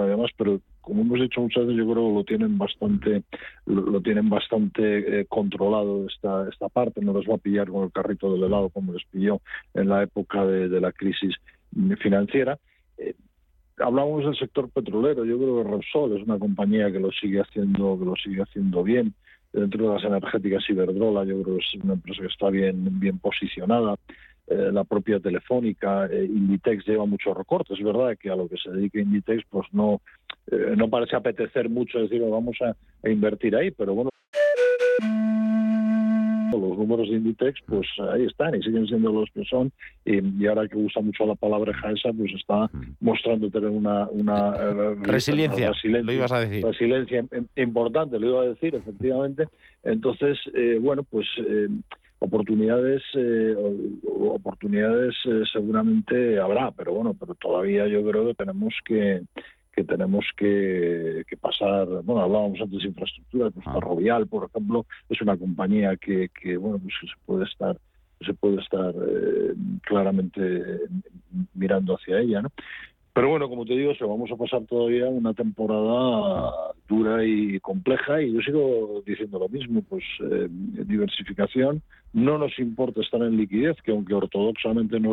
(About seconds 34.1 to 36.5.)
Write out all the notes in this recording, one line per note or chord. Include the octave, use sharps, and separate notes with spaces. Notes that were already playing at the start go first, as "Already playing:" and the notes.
D5
B4
B4
A3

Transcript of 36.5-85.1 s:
los números de Inditex, pues ahí están y siguen siendo los que son. Y, ahora que usa mucho la palabra esa, pues está mostrando tener una, una resiliencia, lo ibas a decir. Resiliencia importante, lo iba a decir, efectivamente. Entonces, bueno, pues oportunidades eh, oportunidades eh, seguramente habrá pero bueno pero todavía yo creo que tenemos que que tenemos que, pasar bueno hablábamos antes de infraestructura pues Ferrovial por ejemplo es una compañía que, que bueno pues se puede estar se puede estar eh, claramente mirando hacia ella ¿no? Pero bueno, como te digo, se vamos a pasar todavía una temporada dura y compleja y yo sigo diciendo lo mismo, pues eh, diversificación, no nos importa estar en liquidez, que aunque ortodoxamente no